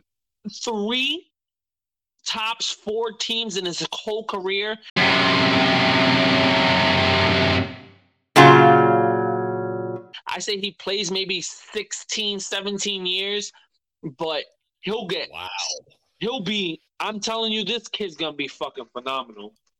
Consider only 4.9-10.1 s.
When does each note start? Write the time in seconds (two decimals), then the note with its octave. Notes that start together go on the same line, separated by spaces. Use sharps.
4.97 F#2 C3
8.36 A#2 C#3 F#3 F4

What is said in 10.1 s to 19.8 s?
I say he plays maybe 16, 17 years, but he'll get wow. He'll be I'm telling you this kid's going to be fucking phenomenal.